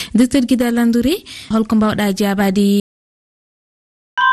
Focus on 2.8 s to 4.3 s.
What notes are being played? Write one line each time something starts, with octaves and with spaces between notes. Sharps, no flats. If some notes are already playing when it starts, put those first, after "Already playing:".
B5 C6 G6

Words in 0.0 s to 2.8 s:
Docteur guida landouri holko mbawɗa jabade